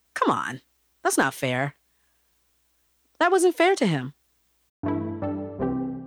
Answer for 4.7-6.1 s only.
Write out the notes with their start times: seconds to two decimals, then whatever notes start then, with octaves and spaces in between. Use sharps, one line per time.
4.83 G2 E3 A3 E4
5.22 G2 G3 D4 A4
5.58 C2 C3 E3 C4 G4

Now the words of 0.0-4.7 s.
Come on. That's not fair. That wasn't fair to him.